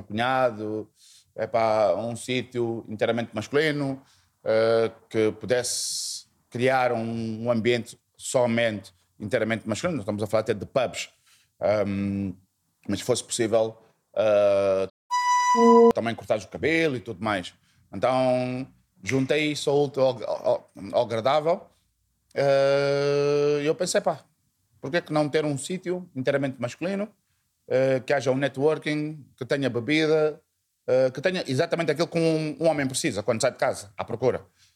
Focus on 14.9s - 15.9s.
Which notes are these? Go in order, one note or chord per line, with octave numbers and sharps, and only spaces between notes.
B5
A#3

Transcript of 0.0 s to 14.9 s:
cunhado, é para um sítio inteiramente masculino, eh, que pudesse criar um, um ambiente somente inteiramente masculino. Estamos a falar até de pubs, hum, mas fosse possível eh,